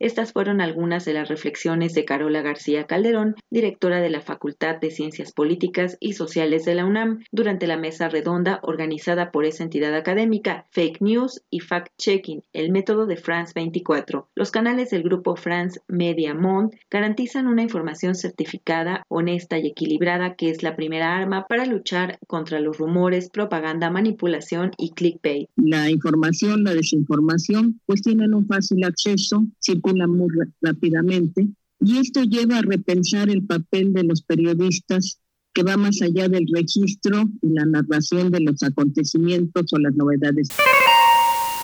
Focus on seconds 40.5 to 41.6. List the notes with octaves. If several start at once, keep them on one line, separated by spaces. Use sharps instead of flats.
D5
C5
C#5
C5
A#5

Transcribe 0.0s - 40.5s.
Estas fueron algunas de las reflexiones de Carola García Calderón, directora de la Facultad de Ciencias Políticas y Sociales de la UNAM, durante la mesa redonda organizada por esa entidad académica, Fake News y Fact Checking, el método de France 24. Los canales del grupo France Media Monde garantizan una información certificada honesta y equilibrada que es la primera arma para luchar contra los rumores, propaganda, manipulación y clickbait. La información, la desinformación, pues tienen un fácil acceso, circulan muy rápidamente y esto lleva a repensar el papel de los periodistas que va más allá del registro y la narración de los acontecimientos o las novedades